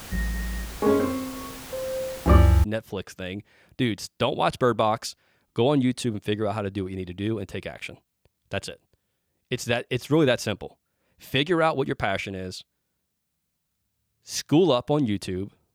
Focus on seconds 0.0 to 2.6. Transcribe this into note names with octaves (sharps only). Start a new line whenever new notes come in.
A1 F#3 A#6
G#3 C#4 A#4 C#6
C4
C5
C#2 F#2 E3 F3 D5